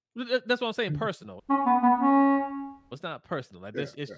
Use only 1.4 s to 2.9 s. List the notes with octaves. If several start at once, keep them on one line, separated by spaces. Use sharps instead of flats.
C#4
B3
B3
C#4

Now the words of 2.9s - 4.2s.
It's not personal. Like this. Yeah, It's yeah.